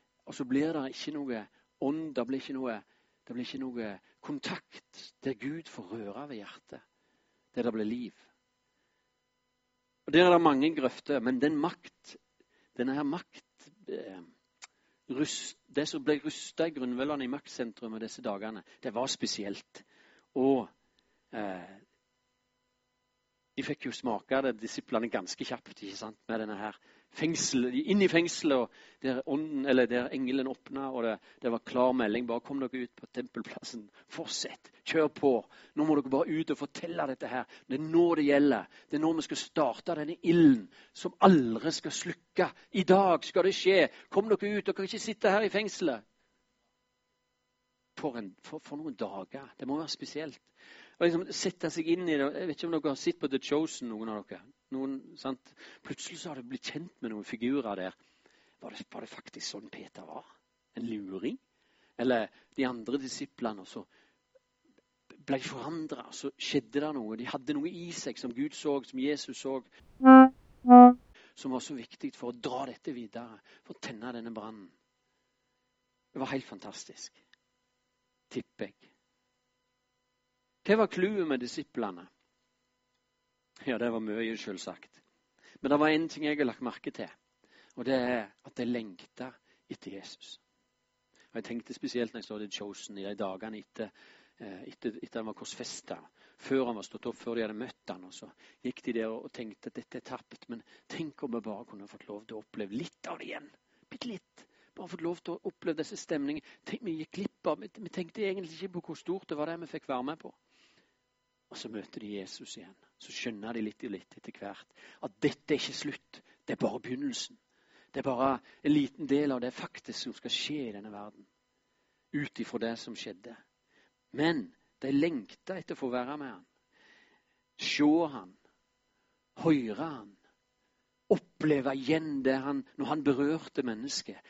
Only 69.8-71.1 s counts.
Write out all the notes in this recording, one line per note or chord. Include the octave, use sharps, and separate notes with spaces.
C4
B3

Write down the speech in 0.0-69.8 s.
Og så blir det ikke noe ånd, det blir ikke noe det blir ikke noe kontakt der Gud får røre ved hjertet, der det blir liv. Og Der er det mange grøfter, men den makt, denne her makt eh, Det som ble rusta i grunnvollene i maktsentrumet disse dagene, det var spesielt. Og eh, de fikk jo smake det, disiplene, ganske kjapt ikke sant, med denne her fengsel, inn i fengselet, der, ånden, der engelen åpna, og det, det, var klar melding. Bare kom dere ut på tempelplassen. Fortsett. Kjør på. Nå må dere bare ut og fortelle dette her. Det er nå det gjelder. Det er nå vi skal starte denne ilden som aldri skal slukke. I dag skal det skje. Kom dere ut. Dere kan ikke sitte her i fengselet. For, en, for, for noen dager. Det må være spesielt og liksom sette seg inn i det. Jeg vet ikke om dere har sett på The Chosen, noen av dere. Noen, Plutselig så har du blitt kjent med noen figurer der. Var det, var det, faktisk sånn Peter var? En luring? Eller de andre disiplene? også ble forandra, så skjedde det noe. De hadde noe i seg som Gud så, som Jesus så,